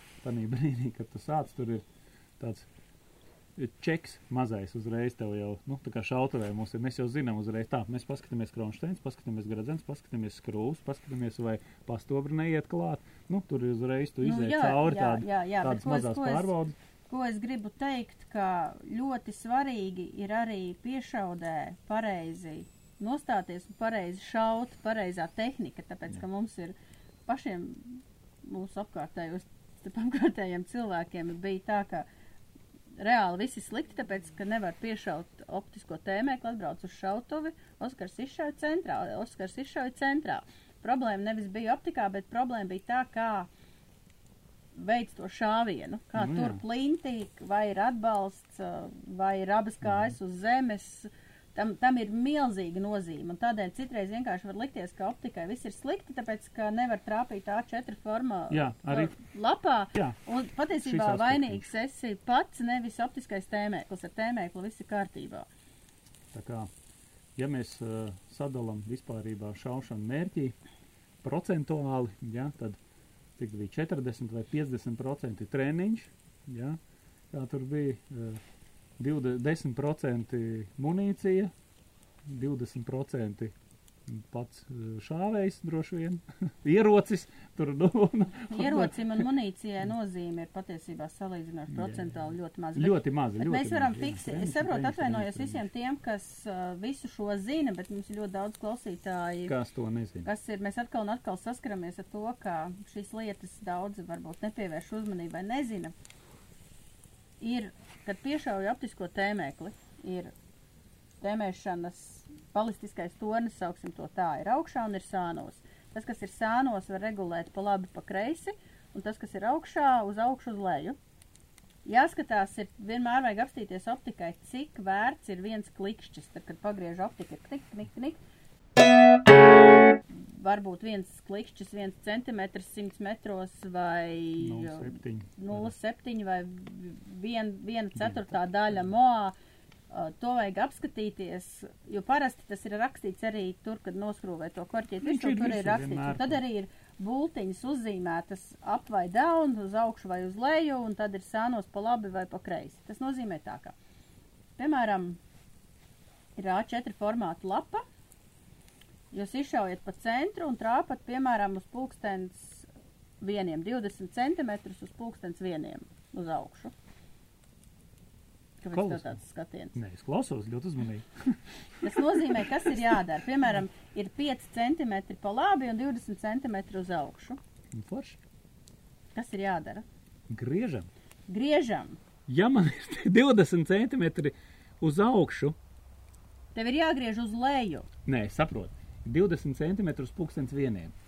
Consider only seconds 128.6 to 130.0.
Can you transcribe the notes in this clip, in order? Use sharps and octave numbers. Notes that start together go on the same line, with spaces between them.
B3 E5
C#3 A3 C#4 F#4